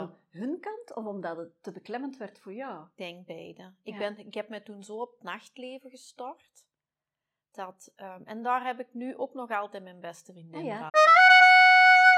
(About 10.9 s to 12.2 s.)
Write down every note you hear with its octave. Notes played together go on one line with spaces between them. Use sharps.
D#5
E5
F#5
F#5
F#5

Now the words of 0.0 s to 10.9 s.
van hun kant, of omdat het te beklemmend werd voor jou? Ik denk beide. Ik, ben, ik heb me toen zo op het nachtleven gestort. Dat, ehm, en daar heb ik nu ook nog altijd mijn beste vriendin Ah ja,